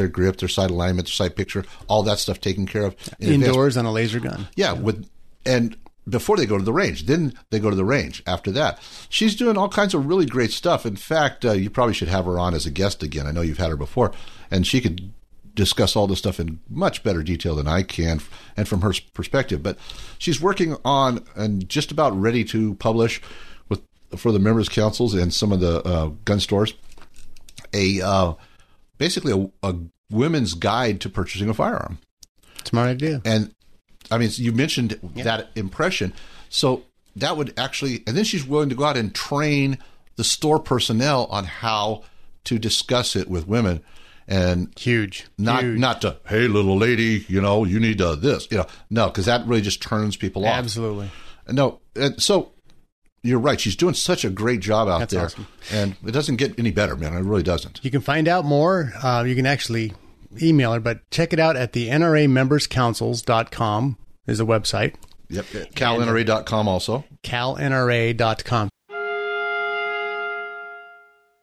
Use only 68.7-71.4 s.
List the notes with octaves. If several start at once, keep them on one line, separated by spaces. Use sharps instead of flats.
G#4 F5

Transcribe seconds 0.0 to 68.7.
their grip, their sight alignment, their sight picture, all that stuff taken care of in advance. Indoors on a laser gun. Yeah, with and before they go to the range, then they go to the range. After that, she's doing all kinds of really great stuff. In fact, uh, you probably should have her on as a guest again. I know you've had her before, and she could discuss all this stuff in much better detail than I can, and from her perspective. But she's working on and just about ready to publish with for the members' councils and some of the uh, gun stores a uh, basically a, a women's guide to purchasing a firearm. Smart idea. And I mean, you mentioned that impression. So that would actually, and then she's willing to go out and train the store personnel on how to discuss it with women. And huge, not Huge. not to hey little lady, you know you need uh, this, you know no, because that really just turns people off. Absolutely. No, and so you're right. She's doing such a great job out That's there, awesome. and it doesn't get any better, man. It really doesn't. You can find out more. Uh, you can actually email her, but check it out at the NRAmemberscouncils.com is the website. Yep. CalNRA.com also. CalNRA.com,